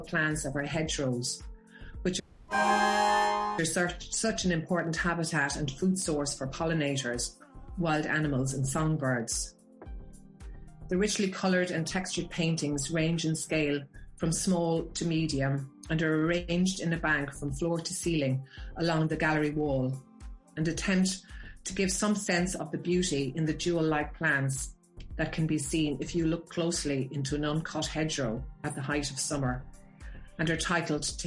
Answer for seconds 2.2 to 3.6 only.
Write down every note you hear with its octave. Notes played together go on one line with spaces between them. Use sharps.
G#3 D#4 F#4 G5 C6
G#4
A5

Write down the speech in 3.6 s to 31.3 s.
are such, such an important habitat and food source for pollinators, wild animals and songbirds. The richly coloured and textured paintings range in scale from small to medium and are arranged in a bank from floor to ceiling along the gallery wall and attempt to give some sense of the beauty in the jewel-like plants that can be seen if you look closely into an uncut hedgerow at the height of summer and are titled to